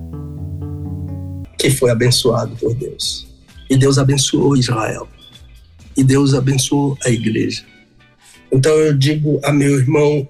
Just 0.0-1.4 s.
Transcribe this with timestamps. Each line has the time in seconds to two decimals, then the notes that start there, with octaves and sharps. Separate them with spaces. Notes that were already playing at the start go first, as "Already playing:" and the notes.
Already playing: E2
0.13 D3
0.37 F#2
0.61 D3
0.85 F#2
1.08 C#4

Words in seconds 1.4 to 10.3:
que foi abençoado por Deus. E Deus abençoou Israel. E Deus abençoou a igreja. Então eu digo a meu irmão